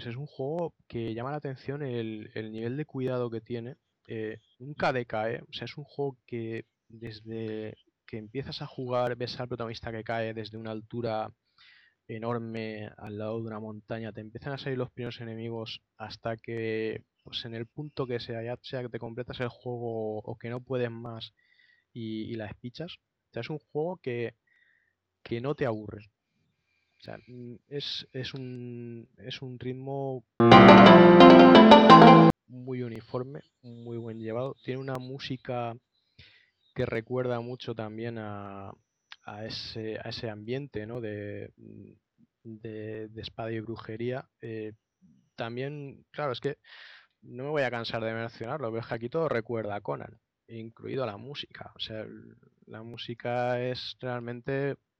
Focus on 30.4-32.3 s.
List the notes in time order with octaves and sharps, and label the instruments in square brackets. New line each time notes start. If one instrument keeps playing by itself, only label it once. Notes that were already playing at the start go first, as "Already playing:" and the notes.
Already playing: [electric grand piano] A#2
[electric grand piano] C2 [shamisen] C4
[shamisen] D4
F4
[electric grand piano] F3 [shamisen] E4
[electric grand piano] C4 [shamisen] F4
[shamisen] E4
F4
[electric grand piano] A3 [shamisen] E4
[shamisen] D4
[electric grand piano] E3 [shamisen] C4
[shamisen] A#3
C4